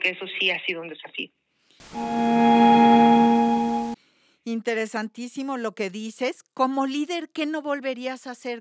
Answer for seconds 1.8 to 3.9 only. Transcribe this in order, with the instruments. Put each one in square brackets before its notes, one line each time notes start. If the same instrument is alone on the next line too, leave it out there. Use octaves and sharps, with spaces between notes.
[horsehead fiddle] A#3 G#5